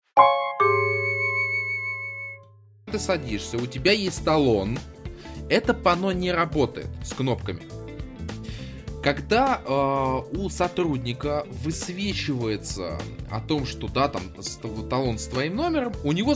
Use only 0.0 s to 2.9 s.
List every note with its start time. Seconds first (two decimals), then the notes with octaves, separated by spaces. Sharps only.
0.17 C#5 F5 G#5 C6 C#6
0.60 G#2 G4 G#4 D6 C#7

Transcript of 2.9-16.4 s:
ты садишься, у тебя есть талон, это панно не работает с кнопками. Когда э, у сотрудника высвечивается о том, что да, там талон с твоим номером, у него